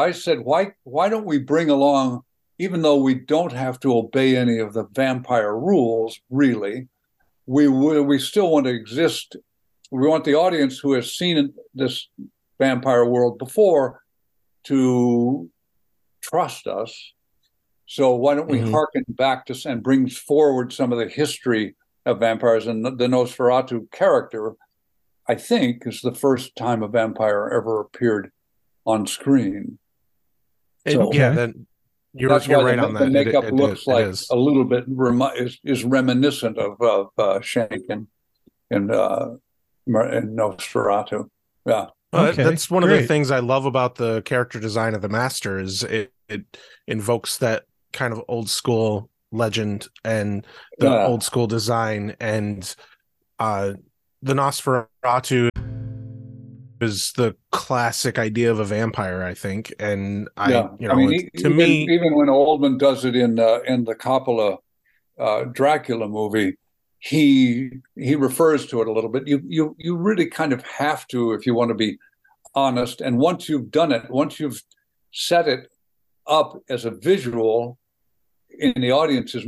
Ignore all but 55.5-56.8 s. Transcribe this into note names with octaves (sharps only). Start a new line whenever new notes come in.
A2 C3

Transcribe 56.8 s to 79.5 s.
is the classic idea of a vampire, I think, and I, yeah. you know, I mean, e- to even, me, even when Oldman does it in uh, in the Coppola uh, Dracula movie, he he refers to it a little bit. You you you really kind of have to if you want to be honest. And once you've done it, once you've set it up as a visual in the audience's